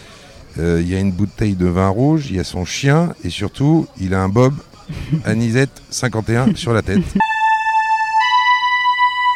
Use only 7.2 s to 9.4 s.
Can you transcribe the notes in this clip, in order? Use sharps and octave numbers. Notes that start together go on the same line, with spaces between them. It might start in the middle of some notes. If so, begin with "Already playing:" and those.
Already playing: A5
B5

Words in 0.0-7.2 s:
Euh, il y a une bouteille de vin rouge, il y a son chien et surtout, il a un bob Anisette 51 sur la tête